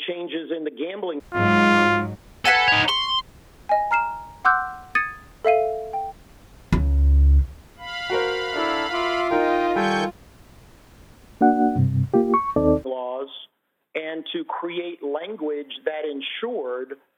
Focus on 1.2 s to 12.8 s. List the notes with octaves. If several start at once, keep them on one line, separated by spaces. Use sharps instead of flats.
G#2 F#3 F4
A4 B4 F#5 G#5
D#4 C#5
C6 C#6
D#5 G#5
A#5 F6 C7 E7
F#5 C6 D6 E6 F#6 G6
D#6 G#6 A6 C#7 D#7
A4 E5 F5 D#7
G5
C#2
F5 B5
F#4 A#4 C5
D4 E4 A4
F4 E5 C6 D6
D#4 A#4 D#5 G5
D#3 G3 A4 G5 G#5 C#6 G6
A#3 D4 F#4 F#5
G2 C3
A#3 F4 G4
C#6
D#2 C4 D#4 A4 D5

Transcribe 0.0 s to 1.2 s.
changes in the gambling